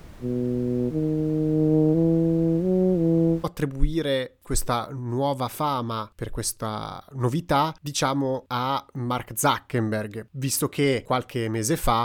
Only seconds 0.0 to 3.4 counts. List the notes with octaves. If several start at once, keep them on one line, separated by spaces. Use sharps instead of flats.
B2
D#3
E3
F#3
E3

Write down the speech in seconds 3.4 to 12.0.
attribuire questa nuova fama per questa novità, diciamo, a Mark Zuckerberg, visto che qualche mese fa